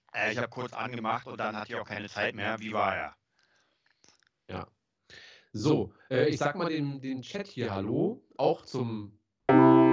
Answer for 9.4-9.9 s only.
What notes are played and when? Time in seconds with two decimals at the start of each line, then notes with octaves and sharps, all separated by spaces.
9.49 C3 D#4
9.59 E4